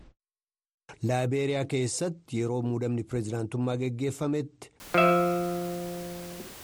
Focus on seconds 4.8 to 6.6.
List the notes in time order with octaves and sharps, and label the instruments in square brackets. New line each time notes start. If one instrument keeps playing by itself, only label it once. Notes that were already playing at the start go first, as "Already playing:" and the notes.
[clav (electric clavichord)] F3 E5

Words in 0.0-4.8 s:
Laayibeeriyaa keessatti yeroo muudamni pireezidaantummaa geggeeffametti